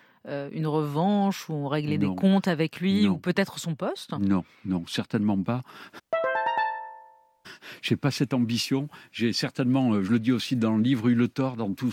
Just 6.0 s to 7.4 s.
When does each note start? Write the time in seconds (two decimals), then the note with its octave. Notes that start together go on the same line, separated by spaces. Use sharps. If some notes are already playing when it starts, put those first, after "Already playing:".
6.13 E5
6.24 C5
6.35 A5
6.46 A#5
6.58 A5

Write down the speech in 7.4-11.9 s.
J'ai pas cette ambition. J'ai certainement, euh, je le dis aussi dans le livre, eu le tort dans tout